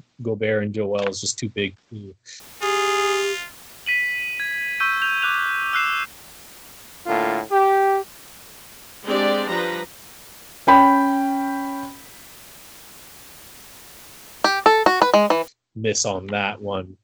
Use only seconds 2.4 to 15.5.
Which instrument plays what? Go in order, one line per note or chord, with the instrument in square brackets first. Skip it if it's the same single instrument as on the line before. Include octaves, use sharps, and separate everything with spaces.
[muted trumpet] F4 [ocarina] G4 [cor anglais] G#4
[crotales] B6 D#7 F#7
G#6
C#6 E6 G6 D#7
G6 F7
D6 F#6 F7
E6 F#6 C7 E7
[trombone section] A2 D3 A#3 F4
G4
[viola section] G#3 C4 D4 G4 D5
F3 G3 B4 A#5
[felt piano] C#4 G5 B5
[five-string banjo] G4
A4
F#4
B4
G#3
E3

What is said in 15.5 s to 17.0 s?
miss on that one.